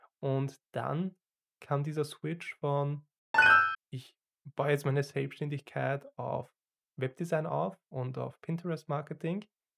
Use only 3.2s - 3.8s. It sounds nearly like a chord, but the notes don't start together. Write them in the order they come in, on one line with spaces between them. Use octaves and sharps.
A5 F#6 D#7 G6 E6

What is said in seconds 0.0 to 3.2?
Und dann kam dieser Switch von,